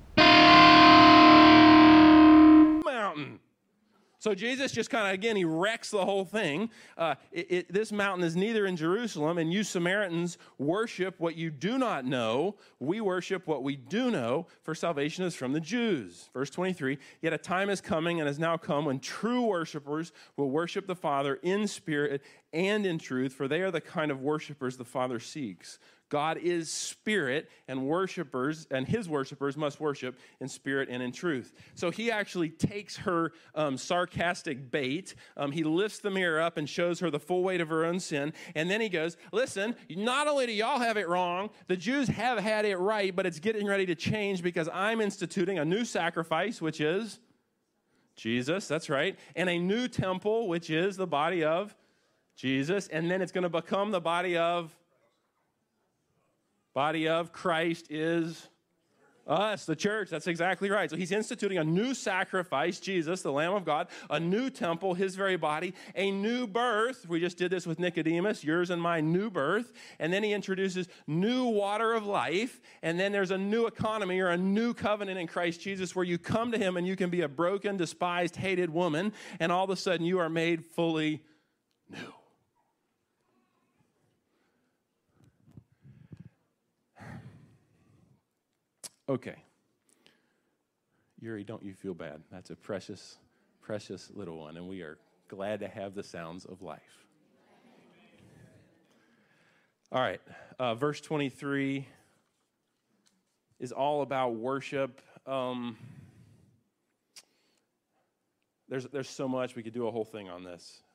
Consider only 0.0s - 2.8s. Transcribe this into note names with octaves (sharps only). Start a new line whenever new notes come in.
D#4 F4